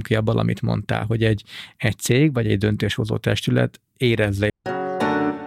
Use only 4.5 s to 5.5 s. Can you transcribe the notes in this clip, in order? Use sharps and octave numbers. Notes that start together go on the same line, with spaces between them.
C#3 F#3
F#2 D3 A3 D4 F#5 A#5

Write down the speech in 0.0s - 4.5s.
ki abban, amit mondtál, hogy egy, egy cég vagy egy döntéshozó testület érezze